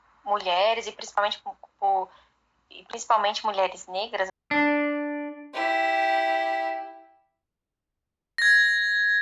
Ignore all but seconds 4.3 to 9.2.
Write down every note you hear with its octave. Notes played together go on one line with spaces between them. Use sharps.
D4
E4 G4
G#6 A#6